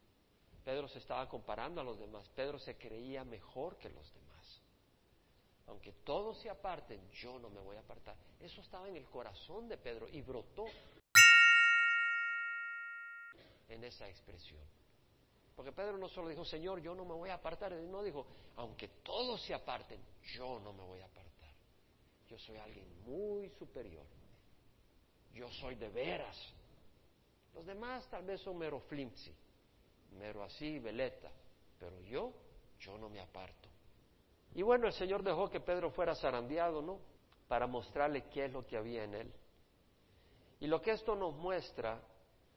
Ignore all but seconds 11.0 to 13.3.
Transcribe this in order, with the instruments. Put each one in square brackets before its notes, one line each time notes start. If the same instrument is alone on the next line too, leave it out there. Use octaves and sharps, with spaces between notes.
[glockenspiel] F6 A#6 C#7 E7 F7